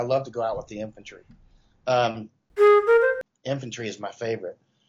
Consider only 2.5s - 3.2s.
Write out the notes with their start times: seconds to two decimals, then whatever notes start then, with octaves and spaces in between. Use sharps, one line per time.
2.58 G#4
2.87 A#4
3.02 C5